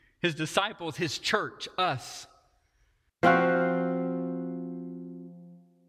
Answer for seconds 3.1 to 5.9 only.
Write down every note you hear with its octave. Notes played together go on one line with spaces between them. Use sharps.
F3 C4 F4 F#4